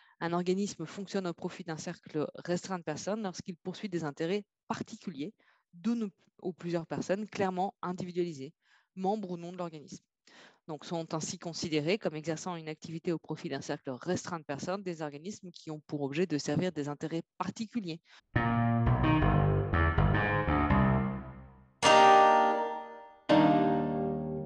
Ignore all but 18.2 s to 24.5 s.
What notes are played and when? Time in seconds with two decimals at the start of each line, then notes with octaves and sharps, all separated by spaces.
18.36 A#2
18.86 B1
19.03 D#3
19.21 G1
19.73 E2
19.97 G1
20.14 G#2
20.47 D2
20.70 C2
21.83 A#3 D4 D#4 G4
23.29 D#2 G3 A#3 D4 D#4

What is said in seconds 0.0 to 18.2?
Un organisme fonctionne au profit d'un cercle restreint de personnes lorsqu'il poursuit des intérêts particuliers d'une ou plusieurs personnes clairement individualisées, membres ou non de l'organisme. Donc, sont ainsi considérés comme exerçant une activité au profit d'un cercle restreint de personnes des organismes qui ont pour objet de servir des intérêts particuliers,